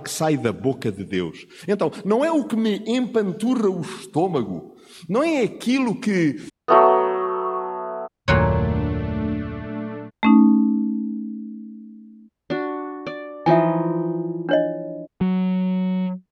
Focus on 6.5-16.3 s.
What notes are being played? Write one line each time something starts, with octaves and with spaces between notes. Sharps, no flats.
F#3 A3 B3
F#1 D#2 A#2 F#3 A3 D4 C#5
A3 C#4 D#4
D4 F#4
D5
E3 F3 D#4 E5 G#5
D4 C#5 D#5
F#3